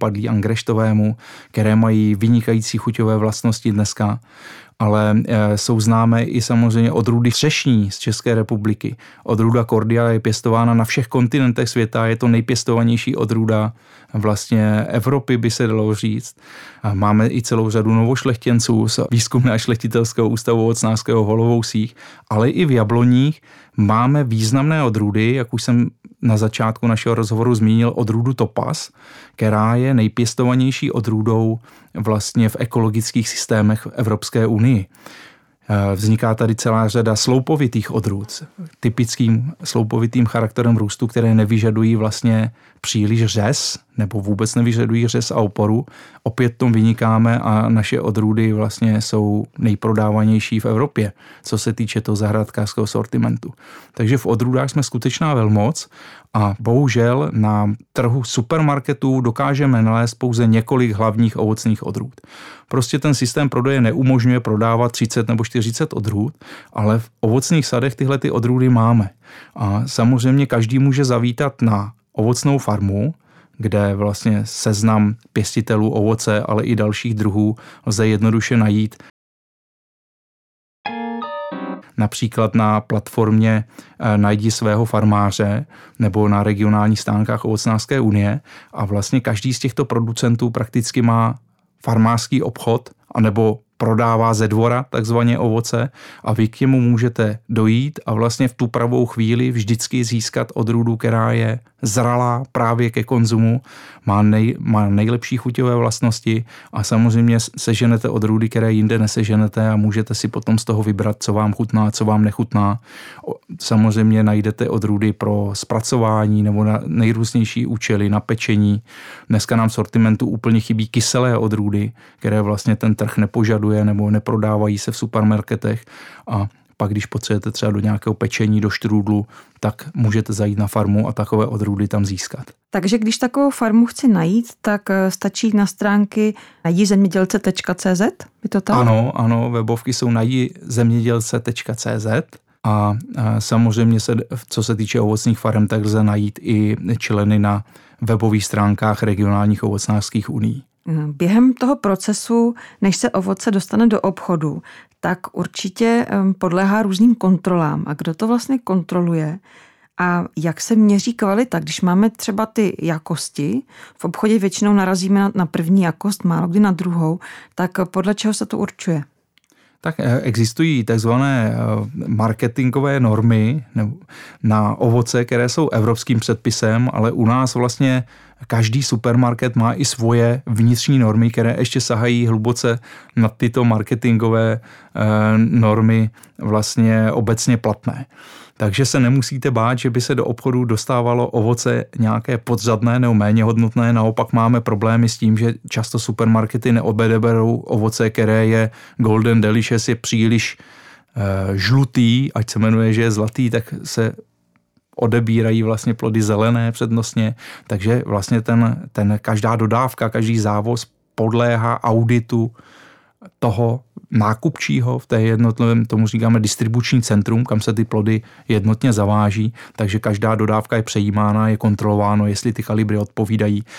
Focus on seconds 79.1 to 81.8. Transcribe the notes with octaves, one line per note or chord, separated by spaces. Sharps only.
A#3 A4 F5 G#5
D5 A#5 D#6
F#3 G3 C4 C#4 D#4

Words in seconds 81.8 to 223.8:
Například na platformě eh, Najdi svého farmáře nebo na regionálních stánkách Ovocnářské unie a vlastně každý z těchto producentů prakticky má farmářský obchod anebo prodává ze dvora takzvaně ovoce a vy k němu můžete dojít a vlastně v tu pravou chvíli vždycky získat odrůdu, která je zralá právě ke konzumu, má, nej, má nejlepší chuťové vlastnosti a samozřejmě seženete odrůdy, které jinde neseženete a můžete si potom z toho vybrat, co vám chutná, co vám nechutná. Samozřejmě najdete odrůdy pro zpracování nebo na nejrůznější účely, na pečení. Dneska nám v sortimentu úplně chybí kyselé odrůdy, které vlastně ten trh nepožaduje nebo neprodávají se v supermarketech a pak když potřebujete třeba do nějakého pečení, do štrůdlu, tak můžete zajít na farmu a takové odrůdy tam získat. Takže když takovou farmu chci najít, tak eh, stačí na stránky najizemědělce.cz? Je to tak? Ano, ano, webovky jsou najizemědělce.cz a, a samozřejmě se, co se týče ovocných farem, tak lze najít i členy na webových stránkách regionálních ovocnářských uní. Během toho procesu, než se ovoce dostane do obchodu, tak určitě podléhá různým kontrolám. A kdo to vlastně kontroluje? A jak se měří kvalita? Když máme třeba ty jakosti, v obchodě většinou narazíme na první jakost, málo kdy na druhou, tak podle čeho se to určuje? Tak eh, existují takzvané eh, marketingové normy na ovoce, které jsou evropským předpisem, ale u nás vlastně každý supermarket má i svoje vnitřní normy, které ještě sahají hluboce na tyto marketingové eh, normy vlastně obecně platné. Takže se nemusíte bát, že by se do obchodu dostávalo ovoce nějaké podřadné nebo méně hodnotné. Naopak máme problémy s tím, že často supermarkety neobedeberou ovoce, které je Golden Delicious, je příliš e, žlutý, ať se jmenuje, že je zlatý, tak se odebírají vlastně plody zelené přednostně, takže vlastně ten, ten každá dodávka, každý závoz podléhá auditu toho nákupčího v té jednotlivém, tomu říkáme distribuční centrum, kam se ty plody jednotně zaváží, takže každá dodávka je přejímána, je kontrolováno, jestli ty kalibry odpovídají,